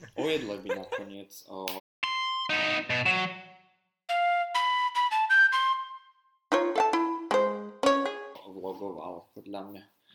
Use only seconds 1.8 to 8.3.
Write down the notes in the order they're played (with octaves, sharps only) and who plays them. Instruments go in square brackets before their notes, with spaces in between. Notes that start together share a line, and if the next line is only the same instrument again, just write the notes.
[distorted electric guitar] C6
B3 D#4
B2
F#3
[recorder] F5
B5
B5
A5
G6
C6
[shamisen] D#4 F4 C#5
A4 F5 A5
E4
G#3 C5
C#4 C#5
G#4